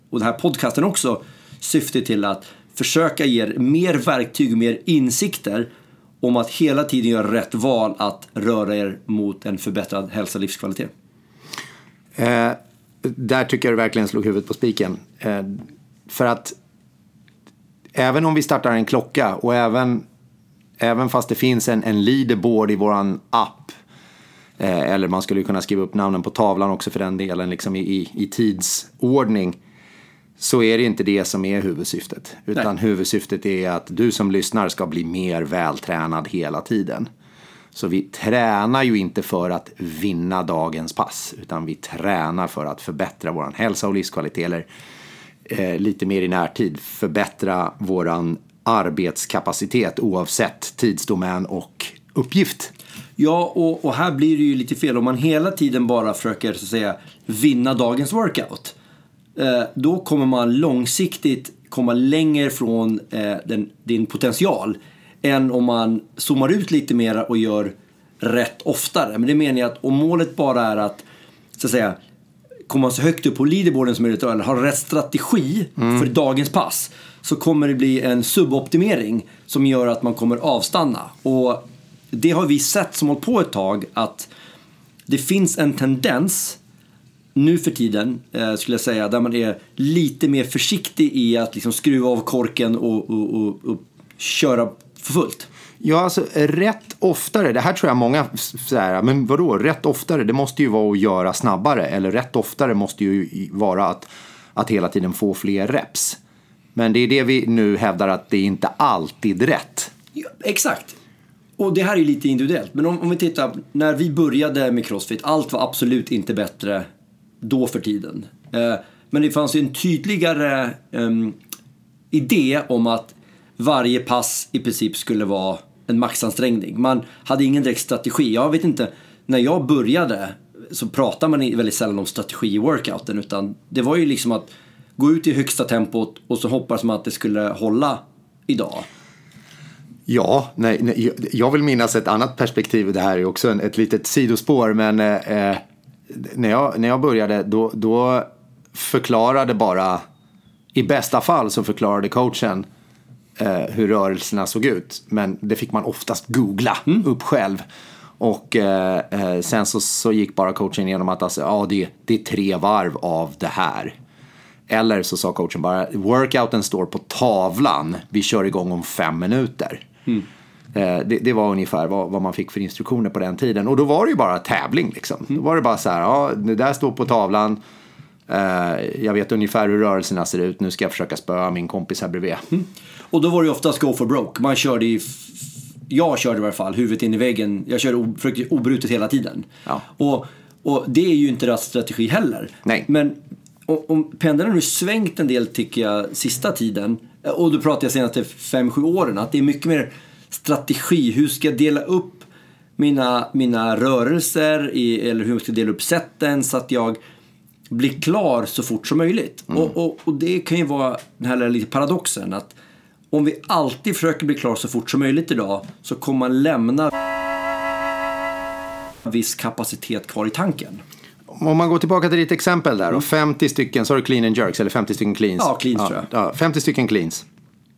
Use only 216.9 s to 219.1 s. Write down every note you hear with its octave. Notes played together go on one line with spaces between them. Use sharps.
C#4 E5 A#5 B5